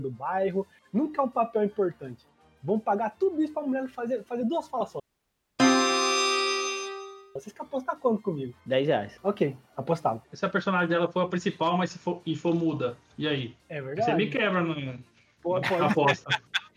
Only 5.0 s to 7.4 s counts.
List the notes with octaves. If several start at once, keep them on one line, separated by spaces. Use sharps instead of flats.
C4 F4 G4 D#6